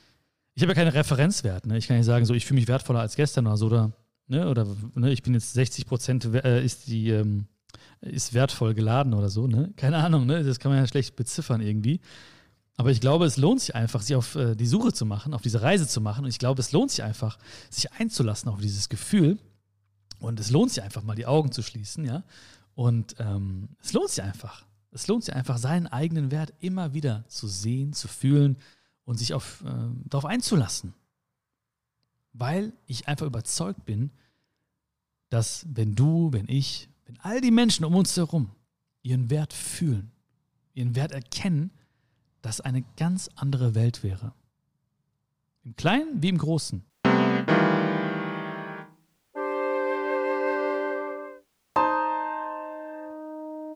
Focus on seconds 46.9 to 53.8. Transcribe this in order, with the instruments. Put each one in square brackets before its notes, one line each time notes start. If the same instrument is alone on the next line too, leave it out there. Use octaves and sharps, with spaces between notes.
[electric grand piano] C3 G3 A3 B3
D#3 E3 G3 A3 F4
[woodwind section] D4 G4 C5
[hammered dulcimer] D#4 [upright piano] C5 A5 C6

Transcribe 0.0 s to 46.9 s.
ich habe ja keinen Referenzwert. Ne? Ich kann nicht sagen, so ich fühle mich wertvoller als gestern oder so oder ne, oder ne, ich bin jetzt 60 Prozent äh, ist die ähm, ist wertvoll geladen oder so. Ne? Keine Ahnung. Ne? Das kann man ja schlecht beziffern irgendwie. Aber ich glaube, es lohnt sich einfach, sich auf äh, die Suche zu machen, auf diese Reise zu machen. Und ich glaube, es lohnt sich einfach, sich einzulassen auf dieses Gefühl. Und es lohnt sich einfach mal die Augen zu schließen, ja. Und ähm, es lohnt sich einfach. Es lohnt sich einfach, seinen eigenen Wert immer wieder zu sehen, zu fühlen und sich auf, äh, darauf einzulassen. Weil ich einfach überzeugt bin, dass wenn du, wenn ich, wenn all die Menschen um uns herum ihren Wert fühlen, ihren Wert erkennen, dass eine ganz andere Welt wäre. Im Kleinen wie im Großen.